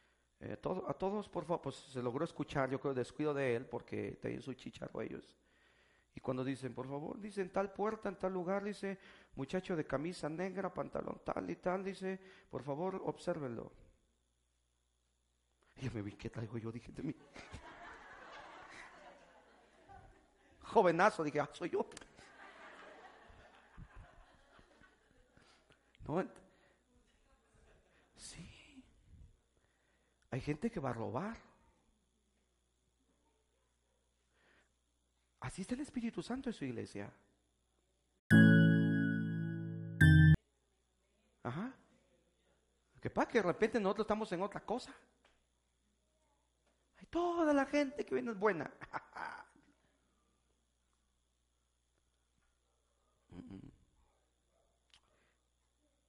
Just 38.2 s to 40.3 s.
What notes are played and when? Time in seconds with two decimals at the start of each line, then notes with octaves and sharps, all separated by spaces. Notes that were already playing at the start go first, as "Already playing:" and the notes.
38.30 A2 E3 A3 C#4 F#6 G#6
40.01 F2 C3 D#3 G6 A6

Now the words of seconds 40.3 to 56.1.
Ajá. Que pasa que de repente nosotros estamos en otra cosa. Hay toda la gente que viene buena.